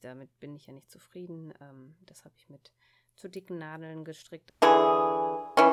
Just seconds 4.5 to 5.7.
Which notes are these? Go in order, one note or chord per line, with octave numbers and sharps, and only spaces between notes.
D3 E3 G#4
E3 C#4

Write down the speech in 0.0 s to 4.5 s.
Damit bin ich ja nicht zufrieden. Ähm, das habe ich mit zu dicken Nadeln gestrickt.